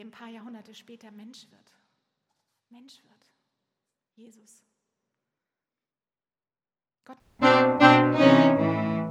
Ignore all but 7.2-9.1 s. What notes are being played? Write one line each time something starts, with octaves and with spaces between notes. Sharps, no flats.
B2 C4 D4
B2 C4 D4
C3 E3 C#4 D#4
A2 E3